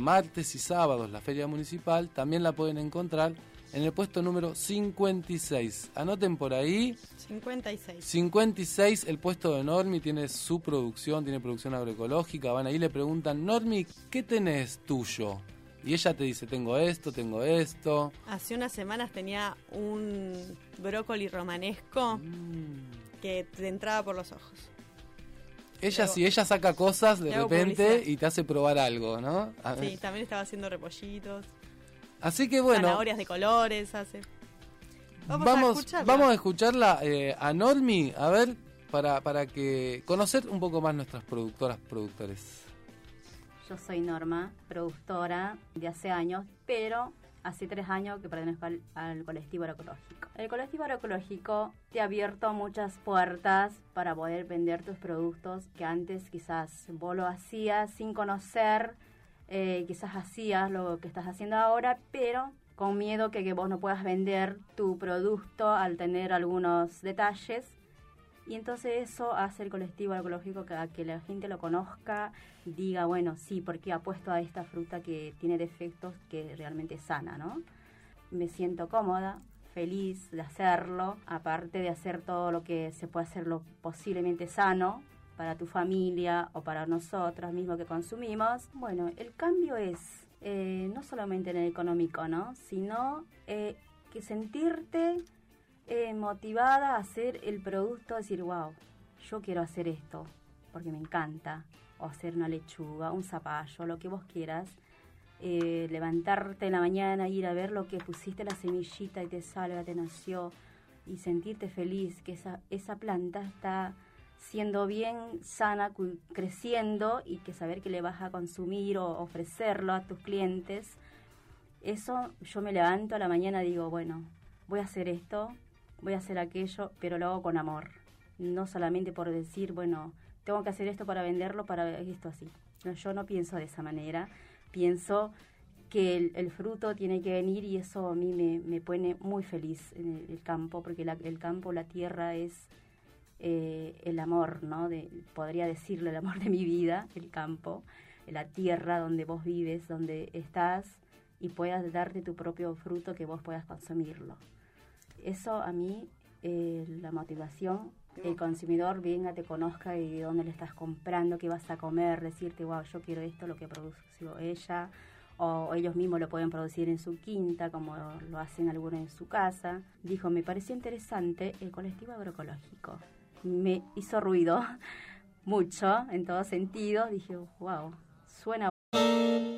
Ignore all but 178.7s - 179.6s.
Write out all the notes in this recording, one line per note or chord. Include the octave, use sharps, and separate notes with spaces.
A#3 D4 D#4 A4 A#4